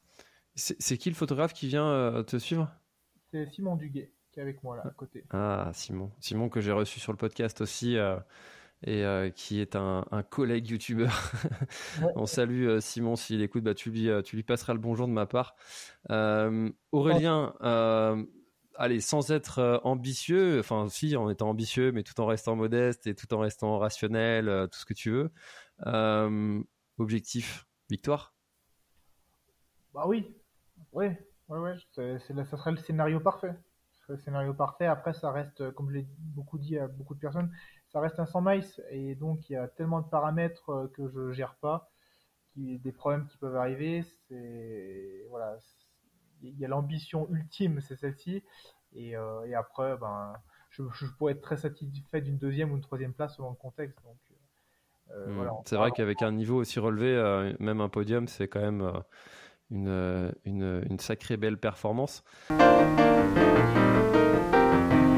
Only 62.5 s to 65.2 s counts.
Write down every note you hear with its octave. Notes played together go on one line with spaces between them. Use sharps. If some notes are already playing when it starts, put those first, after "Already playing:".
Already playing: D#3
A#3 D4 F4 C5
D#3
A#3 D4
G2
F3 A3 D#4
A#2
G3 C4 D#4
A3
D#4 A#4
F3
C4 G4 A#4
F2
C3 D#3